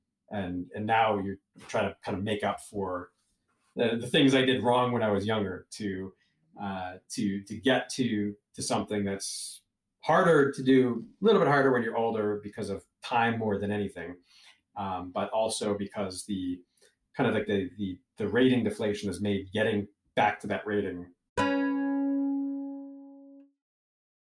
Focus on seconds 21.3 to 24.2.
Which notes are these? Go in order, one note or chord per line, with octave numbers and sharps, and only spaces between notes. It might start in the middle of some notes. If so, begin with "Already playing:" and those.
C#4 B4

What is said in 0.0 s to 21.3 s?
And and now you're trying to kind of make up for the, the things I did wrong when I was younger to uh, to to get to to something that's harder to do, a little bit harder when you're older because of time more than anything, um, but also because the kind of like the, the the rating deflation has made getting back to that rating